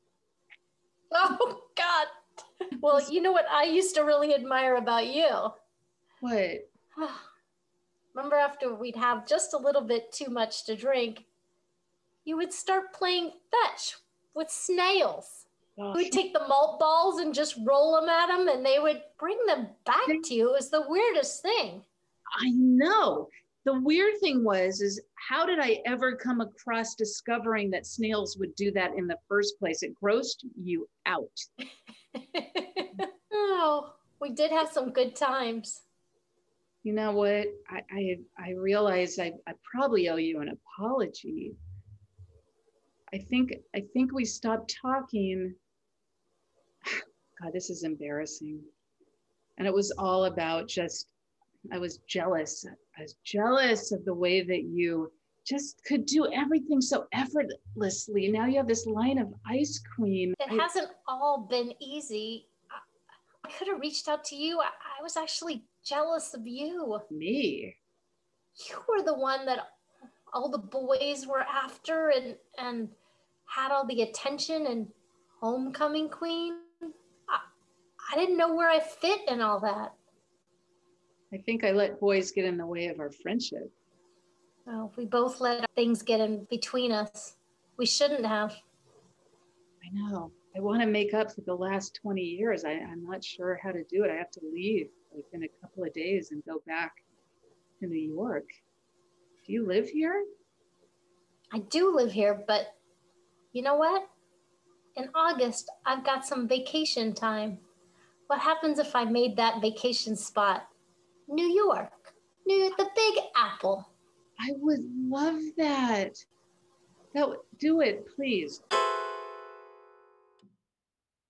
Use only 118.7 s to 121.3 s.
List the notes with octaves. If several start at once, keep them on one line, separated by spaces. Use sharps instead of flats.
F#4 G#4 A4 B4 C5 E5